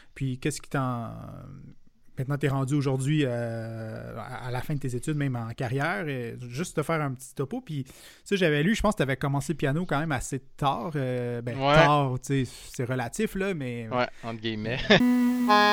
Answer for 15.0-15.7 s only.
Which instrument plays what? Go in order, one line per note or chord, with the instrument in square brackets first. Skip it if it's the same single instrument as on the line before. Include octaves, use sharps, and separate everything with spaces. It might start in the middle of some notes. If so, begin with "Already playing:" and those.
Already playing: [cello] B3
[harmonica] G#3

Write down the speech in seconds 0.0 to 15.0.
Puis qu'est-ce qui t'en... Maintenant, tu es rendu aujourd'hui euh, à la fin de tes études, même en carrière. et juste te faire un petit topo. Puis, ça, j'avais lu, je pense que tu avais commencé le piano quand même assez tard. euh, ben, Ouais. tard, tu sais, c'est relatif, là, mais Ouais, entre guillemets.